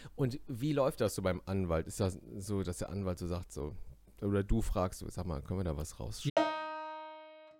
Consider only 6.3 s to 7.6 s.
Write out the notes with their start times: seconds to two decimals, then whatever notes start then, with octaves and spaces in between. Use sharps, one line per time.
6.37 D#4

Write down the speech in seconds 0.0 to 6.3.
Und wie läuft das so beim Anwalt? Ist das so, dass der Anwalt so sagt, so, oder du fragst, so, sag mal, können wir da was rausschreiben?